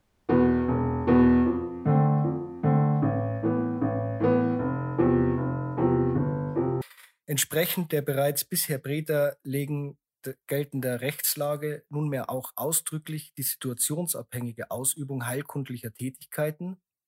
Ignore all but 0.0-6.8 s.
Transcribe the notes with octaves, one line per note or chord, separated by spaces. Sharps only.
E2 B2 B3
E1
E2 B2 B3
F2
D3 A3 C4
F2
D3 A3 C4
A1
A2 E3 B3
A1
A2 E3 B3
F1
E2 C3 F3
F1
E2 C3 F3
G1
F2 C3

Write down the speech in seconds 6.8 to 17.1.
entsprechend der bereits bisher Breder legen geltender Rechtslage nunmehr auch ausdrücklich die situationsabhängige Ausübung heilkundlicher Tätigkeiten